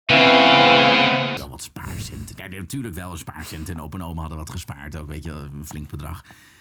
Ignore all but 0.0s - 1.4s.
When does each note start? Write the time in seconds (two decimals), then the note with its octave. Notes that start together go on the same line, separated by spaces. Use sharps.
0.10 C#3 E3 B3 C4 E5 F5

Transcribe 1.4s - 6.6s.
wel wat spaarcenten. Ja, natuurlijk wel een spaarcent. En opa en oma hadden wat gespaard ook, weet je, een flink bedrag.